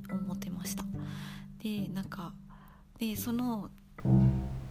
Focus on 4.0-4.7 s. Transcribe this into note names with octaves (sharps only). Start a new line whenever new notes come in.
C2